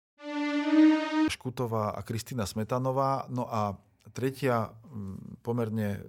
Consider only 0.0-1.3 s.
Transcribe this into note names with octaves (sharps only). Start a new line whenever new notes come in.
D4
D#4